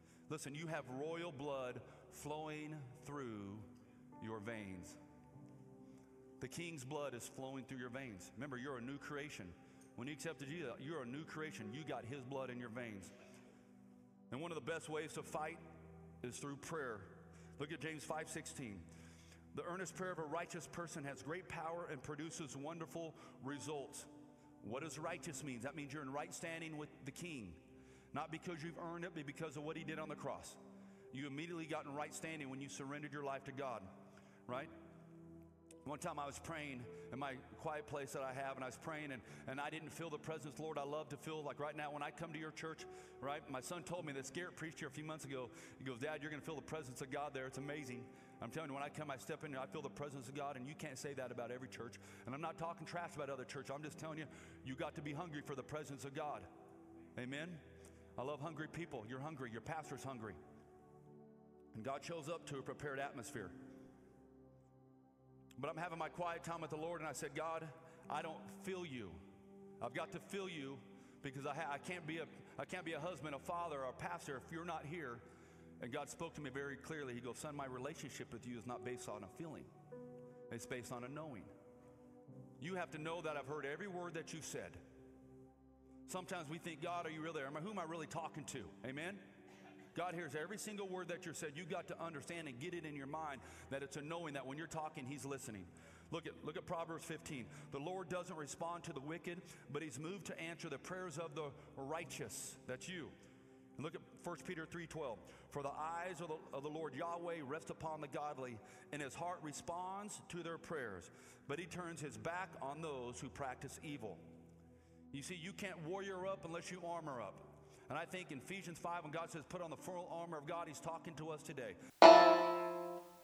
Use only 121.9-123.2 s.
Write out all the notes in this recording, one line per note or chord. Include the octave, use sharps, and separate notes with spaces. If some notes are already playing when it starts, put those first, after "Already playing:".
F3 E4 A5